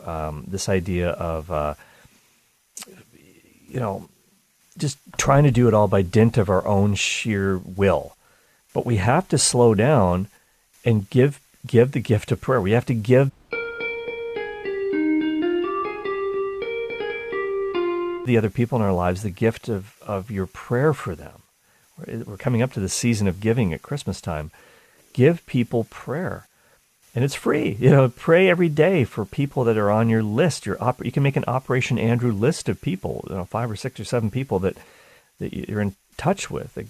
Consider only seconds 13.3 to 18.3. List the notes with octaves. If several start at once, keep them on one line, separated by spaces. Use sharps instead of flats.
A#4
A#4
A#4
G#4
G4
D#4
D#4
F4
G4
G#4
G4
G4
A#4
A#4
G#4
A#4
G4
F4